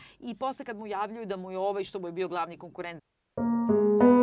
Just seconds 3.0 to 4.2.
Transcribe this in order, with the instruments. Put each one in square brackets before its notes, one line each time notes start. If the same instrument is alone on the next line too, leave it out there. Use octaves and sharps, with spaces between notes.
[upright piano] A#3
G#3
B3